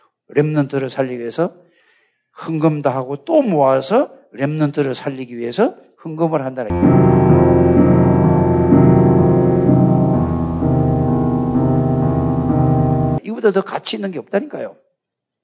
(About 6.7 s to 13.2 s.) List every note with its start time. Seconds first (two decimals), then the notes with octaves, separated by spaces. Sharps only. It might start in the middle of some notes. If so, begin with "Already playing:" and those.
Already playing: F2
6.83 C3 D#3 F#3
7.30 F2
7.77 C3 D#3 F#3
8.24 F2
8.72 C3 D#3 F#3
9.19 F2
9.66 C3 D#3 F#3
10.13 E2
10.60 C3 D#3
11.07 E2
11.55 C3 D#3
12.02 E2
12.49 C3 D#3